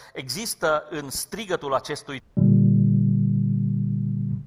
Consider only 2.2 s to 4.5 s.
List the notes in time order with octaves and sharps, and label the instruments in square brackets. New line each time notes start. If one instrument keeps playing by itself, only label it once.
[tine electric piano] A#2 D3 G3